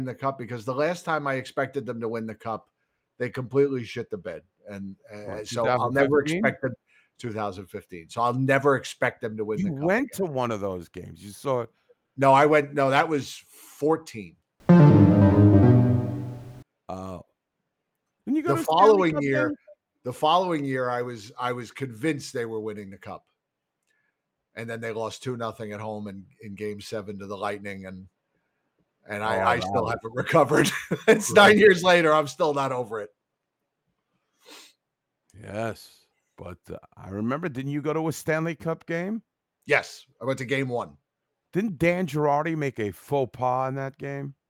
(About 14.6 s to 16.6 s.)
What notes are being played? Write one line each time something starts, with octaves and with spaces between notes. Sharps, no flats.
F3
D3
G#2
G2
G#2
G2
G#2
G2
B2